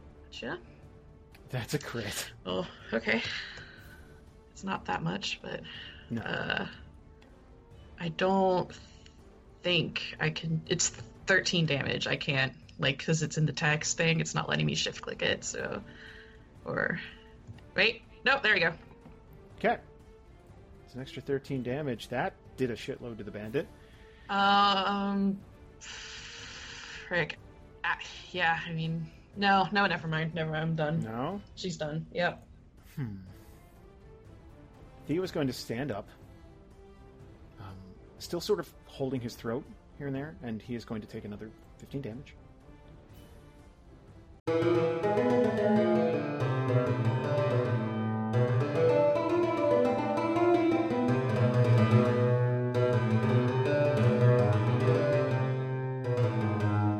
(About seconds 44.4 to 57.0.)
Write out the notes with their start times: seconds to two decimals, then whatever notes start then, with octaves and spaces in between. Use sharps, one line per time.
44.47 E3
44.62 F3
44.75 E3
45.03 G#3
45.17 B3
45.30 B3
45.44 A3
45.57 G#3
45.76 F3
45.95 E3
46.13 D3
46.40 C3
46.68 B2
46.87 A2
47.05 C3
47.24 D3
47.38 C3
47.50 B2
47.65 A2
48.33 B2
48.48 C3
48.60 D3
48.75 E3
48.89 D4
49.15 E4
49.29 F4
49.43 E4
49.57 D4
49.71 B3
49.85 C4
49.98 D4
50.17 E4
50.36 F4
50.54 E4
50.71 C4
50.90 B3
51.08 C3
51.29 A2
51.36 B2
51.54 B2
51.64 A2
51.73 B2
51.78 A2
51.91 B2
52.05 B2
52.74 B2
52.93 A2
53.11 A2
53.23 C3
53.29 B2
53.48 C3
53.65 D3
53.85 C3
53.97 A2
54.03 B2
54.21 B2
54.39 G#2
54.53 A2
54.67 B2
54.80 C3
54.87 E3
54.95 D3
55.13 C3
55.31 C3
56.04 B2
56.17 B2
56.23 A2
56.41 G#2
56.60 G#2